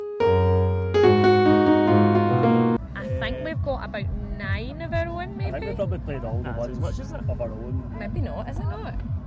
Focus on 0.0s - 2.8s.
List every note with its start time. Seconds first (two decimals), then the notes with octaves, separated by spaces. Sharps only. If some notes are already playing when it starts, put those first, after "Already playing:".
Already playing: G#4
0.20 F#2 A#4
0.94 G#4
1.03 G#2 F#4
1.24 F#4
1.45 G#2 D#4
1.66 D#4
1.87 G#2 F4
2.15 F4
2.28 B2
2.43 A#3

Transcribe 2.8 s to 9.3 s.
I think we've got about nine of our own, maybe. I think we've probably played all the ones much as of our own. Maybe not, is it not?